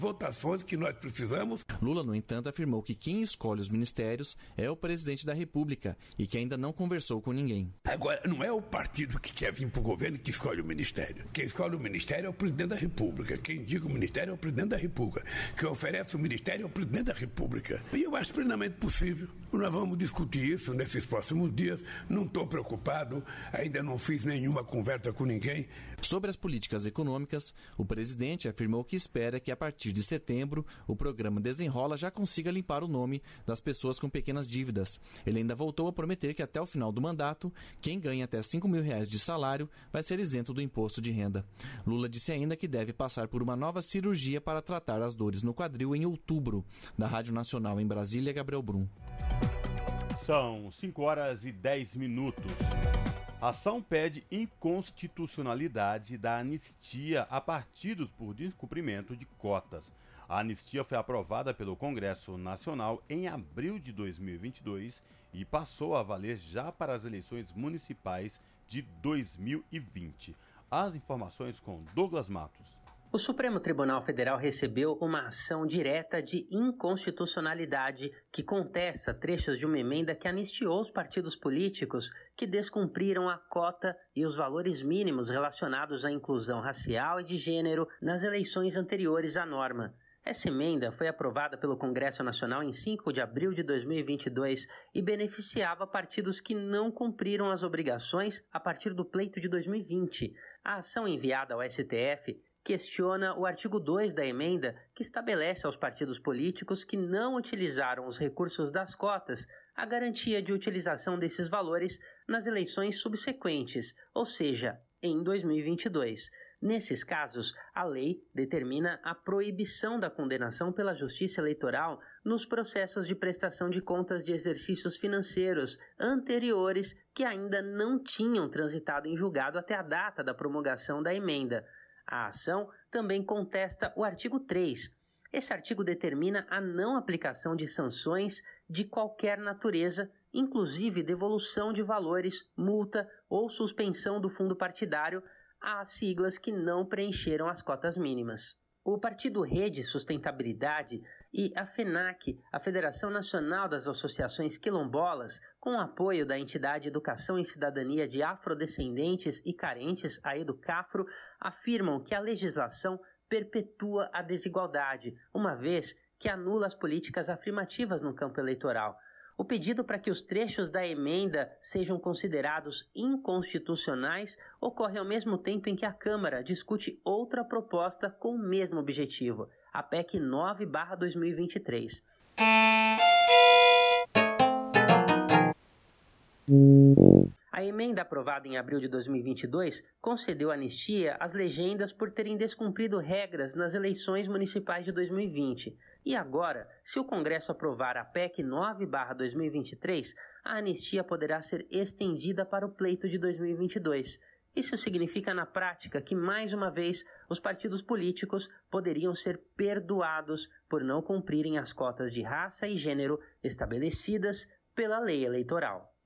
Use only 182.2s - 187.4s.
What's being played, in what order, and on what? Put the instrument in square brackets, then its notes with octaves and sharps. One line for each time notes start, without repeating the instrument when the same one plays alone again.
[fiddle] A3
F5
B4 F5
[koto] A3 C#5 D#5
C4
B2 G#3 A4 B4
F3 F#3 A#3 F4
B3 D#4
B2 D#3 F3 G#4 A#4
[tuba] C#3
F#1